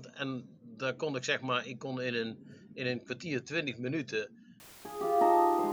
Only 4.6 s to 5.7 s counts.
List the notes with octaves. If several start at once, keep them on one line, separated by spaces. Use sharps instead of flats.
G#4
F4 G4
D#4 D#5 A5
G#3 C5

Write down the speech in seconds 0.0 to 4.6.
En daar kon ik zeg maar, ik kon in een, in een kwartier, 20 minuten